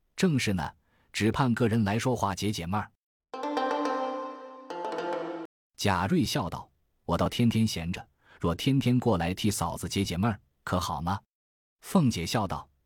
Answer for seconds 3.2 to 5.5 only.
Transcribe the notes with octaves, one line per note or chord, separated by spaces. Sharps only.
C4
D4
C4
D4
C4
F3
A3
E3
F3
E3